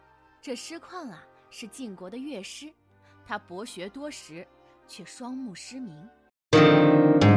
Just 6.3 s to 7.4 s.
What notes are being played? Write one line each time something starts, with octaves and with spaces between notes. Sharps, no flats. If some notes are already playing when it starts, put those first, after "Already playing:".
D3 D#3 F3 C4
G#2